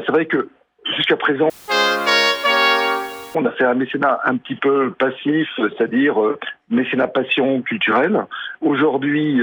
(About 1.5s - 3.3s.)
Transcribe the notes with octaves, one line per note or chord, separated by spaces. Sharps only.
G#3 C#4 F4 G#4 C5
A#4 C#5
A#3 C#4 G4 A#4 C#5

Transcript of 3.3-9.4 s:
on a fait un mécénat un petit peu passif, c'est-à-dire euh, mécénat passion culturelle. Aujourd'hui,